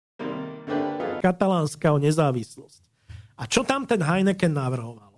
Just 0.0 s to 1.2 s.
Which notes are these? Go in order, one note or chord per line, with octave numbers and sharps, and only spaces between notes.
C3 D#3 G3 A#3
D3 A3 A#3 D4 G4 B4
B3 D#4 F4 G#4 A4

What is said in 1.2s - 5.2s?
katalánska o nezávislosť. A čo tam ten Heineken navrhoval?